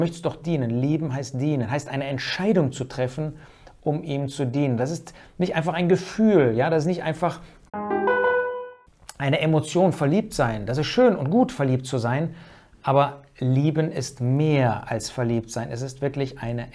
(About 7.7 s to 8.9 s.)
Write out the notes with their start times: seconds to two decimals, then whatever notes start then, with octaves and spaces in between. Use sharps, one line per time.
7.74 G#3
7.90 G4
8.07 B4
8.24 B4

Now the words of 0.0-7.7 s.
möchtest doch dienen. Lieben heißt dienen, heißt eine Entscheidung zu treffen, um ihm zu dienen. Das ist nicht einfach ein Gefühl, ja, das ist nicht einfach